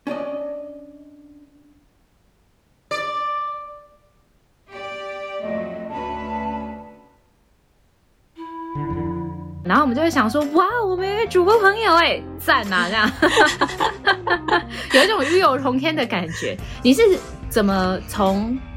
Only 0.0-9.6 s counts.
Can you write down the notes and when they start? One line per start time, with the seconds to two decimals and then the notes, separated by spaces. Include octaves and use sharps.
0.07 C#4 D4 D5 D#5
2.91 D5
4.70 G4 D5
5.41 F2 F#3 A3 D#5
5.89 D2 C#4 B4 A5
8.36 E4
8.75 D3
8.90 F2 D3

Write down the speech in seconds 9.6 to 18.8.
然后我们就会想说，哇，我们有主播朋友哎，赞啊，这样，有一种与有荣天的感觉。你是怎么从